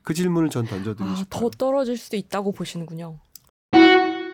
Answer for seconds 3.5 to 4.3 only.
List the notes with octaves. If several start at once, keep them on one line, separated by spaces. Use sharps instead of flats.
E4 F#4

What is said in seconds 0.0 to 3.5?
그 질문을 전 던져드리고 아, 싶어요. 더 떨어질 수도 있다고 보시는군요.